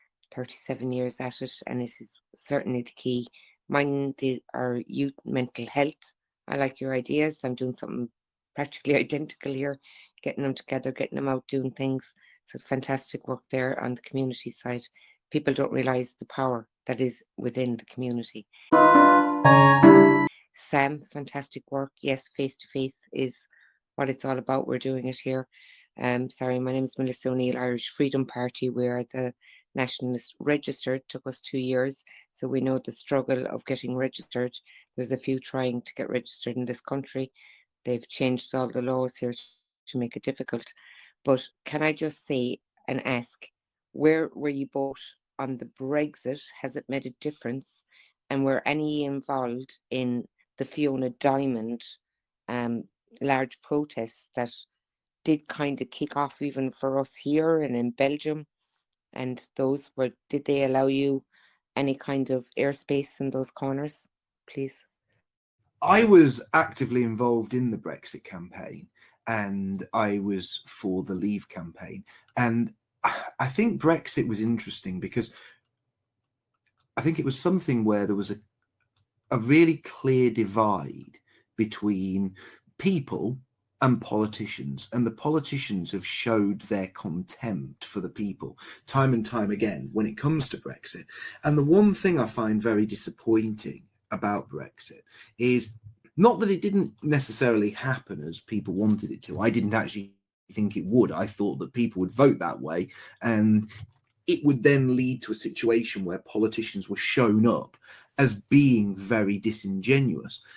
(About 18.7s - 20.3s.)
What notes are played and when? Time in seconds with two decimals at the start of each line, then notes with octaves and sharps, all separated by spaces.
18.73 D#4 F4 B4
18.95 D4
19.45 C#3 C#5 G#5 A#5
19.83 G3 D4 E4 B5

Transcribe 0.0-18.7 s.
37 years at it, and it is certainly the key. Mind the, our youth mental health. I like your ideas. I'm doing something practically identical here, getting them together, getting them out doing things. So fantastic work there on the community side. People don't realize the power that is within the community.